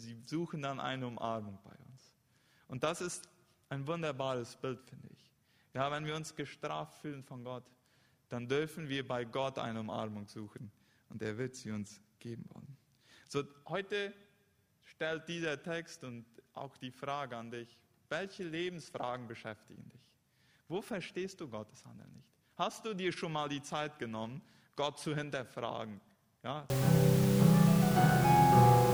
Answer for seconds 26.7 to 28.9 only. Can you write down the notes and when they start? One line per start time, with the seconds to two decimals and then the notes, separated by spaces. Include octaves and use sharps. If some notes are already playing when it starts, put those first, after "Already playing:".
Already playing: C3 C#5
26.82 G2 E3
27.39 F#2 C#3 E3
27.53 D5
27.67 E5
27.81 F#5
27.96 F2 C3 D#3 F#5
28.24 G#5
28.52 C2 B2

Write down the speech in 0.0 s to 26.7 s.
sie suchen dann eine Umarmung bei uns. Und das ist ein wunderbares Bild, finde ich. Ja, wenn wir uns gestraft fühlen von Gott, dann dürfen wir bei Gott eine Umarmung suchen und er wird sie uns geben wollen. So, heute stellt dieser Text und auch die Frage an dich, welche Lebensfragen beschäftigen dich? Wo verstehst du Gottes Handeln nicht? Hast du dir schon mal die Zeit genommen, Gott zu hinterfragen, ja,